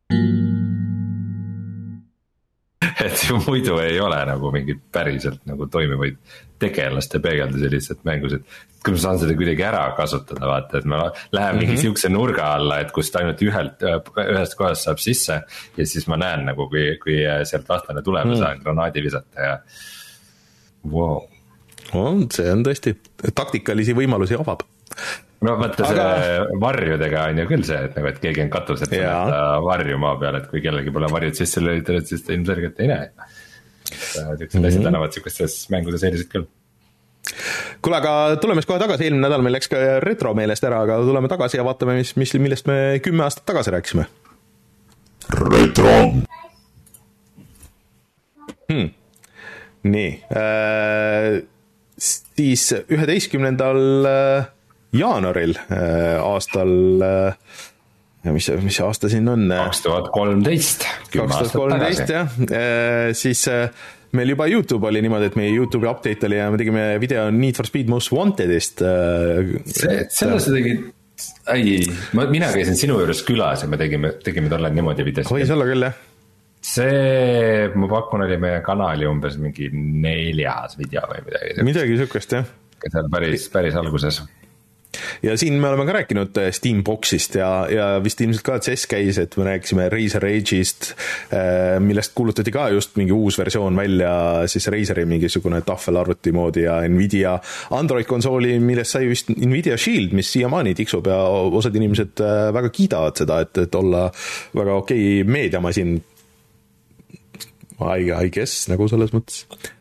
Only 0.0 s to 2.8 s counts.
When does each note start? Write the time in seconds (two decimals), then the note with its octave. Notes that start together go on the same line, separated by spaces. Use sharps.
0.10 G#2 F3 F#3 A#3